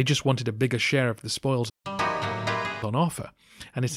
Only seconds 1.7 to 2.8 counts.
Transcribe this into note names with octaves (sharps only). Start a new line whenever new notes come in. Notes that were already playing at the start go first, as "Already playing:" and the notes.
G3
F3 A#3 D#4 E4 F#4 G4
A2 F#3 A#3
E4 F4 G4 A#4 B4 E5
G#4